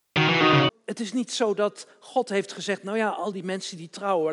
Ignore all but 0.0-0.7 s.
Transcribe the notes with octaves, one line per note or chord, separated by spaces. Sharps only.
D#3 F#4
E3
D#3 D#4 F#4
C#3